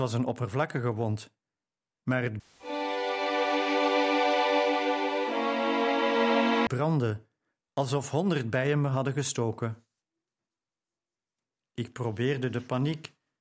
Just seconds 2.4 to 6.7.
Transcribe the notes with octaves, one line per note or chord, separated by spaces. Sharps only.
D4 G4 B4 D5 F#5
A#3 C#4 E4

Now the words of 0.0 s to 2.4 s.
was een oppervlakkige wond, maar het